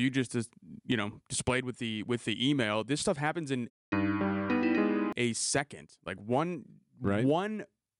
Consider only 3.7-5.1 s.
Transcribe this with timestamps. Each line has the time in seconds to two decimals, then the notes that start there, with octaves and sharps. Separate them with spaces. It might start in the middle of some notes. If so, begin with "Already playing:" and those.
3.92 G2 D#4
4.21 G3
4.50 B3 D#4
4.63 E4
4.75 G#3 D#4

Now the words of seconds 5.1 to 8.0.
a second, like one Right. one